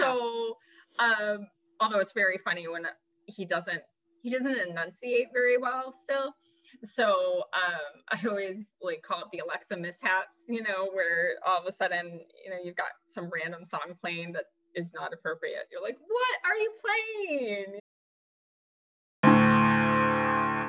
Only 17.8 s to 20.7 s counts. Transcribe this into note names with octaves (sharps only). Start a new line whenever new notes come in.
D2 A2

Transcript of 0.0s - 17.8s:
So, um, although it's very funny when he doesn't he doesn't enunciate very well still. So um, I always like call it the Alexa mishaps, you know, where all of a sudden, you know, you've got some random song playing that is not appropriate. You're like, what are you playing?